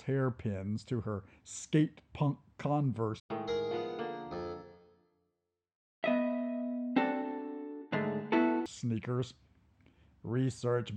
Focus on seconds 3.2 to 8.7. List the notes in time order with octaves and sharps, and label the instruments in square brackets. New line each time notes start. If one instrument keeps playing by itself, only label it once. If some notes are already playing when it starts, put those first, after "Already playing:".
[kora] A2 D#3 G#3
[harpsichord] G#4 A#4
[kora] F3 B3 F#5
D3 A#3
[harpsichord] F2
[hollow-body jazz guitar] B3 D#5 E5
C4 D4 F#4 A4
G#2 D3 G#3 A3
B3 E4 F#4 A4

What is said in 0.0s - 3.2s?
hairpins to her skate punk Converse